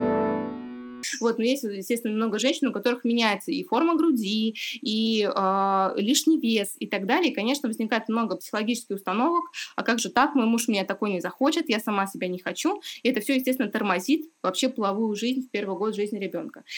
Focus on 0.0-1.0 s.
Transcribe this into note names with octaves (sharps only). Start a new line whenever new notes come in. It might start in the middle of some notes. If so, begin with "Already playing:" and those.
Already playing: G2 B2 E3 A3 D4 A4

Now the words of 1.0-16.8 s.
Вот, но есть, естественно, много женщин, у которых меняется и форма груди, и э, лишний вес и так далее. И, конечно, возникает много психологических установок. А как же так? Мой муж меня такой не захочет, я сама себя не хочу. И это все, естественно, тормозит вообще половую жизнь в первый год жизни ребенка.